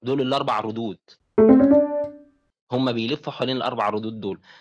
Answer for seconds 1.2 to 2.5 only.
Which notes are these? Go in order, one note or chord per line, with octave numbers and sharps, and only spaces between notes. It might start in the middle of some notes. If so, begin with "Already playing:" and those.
A3
C4
C#4
D4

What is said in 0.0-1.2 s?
دول الأربع ردود.